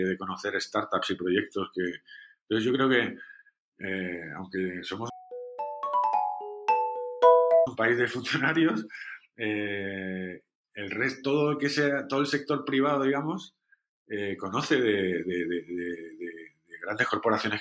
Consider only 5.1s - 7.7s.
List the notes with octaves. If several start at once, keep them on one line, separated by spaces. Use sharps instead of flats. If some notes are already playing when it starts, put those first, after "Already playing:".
Already playing: F#5
B4
D5 A5
D5 C#6
B5
A5
F#5 G#5
G#4
B4 A5
B4
B4 E5 B5
E5